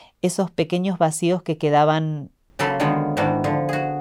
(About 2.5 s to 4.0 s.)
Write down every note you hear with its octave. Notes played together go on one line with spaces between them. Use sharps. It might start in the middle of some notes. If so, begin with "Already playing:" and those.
C#3 F#3 A#3 A4 B5 C6
D3 D#3 F#3 G#3 B3 F4
G#2 D#3 E3 D4 F#4
D3 F3
F#4 G#4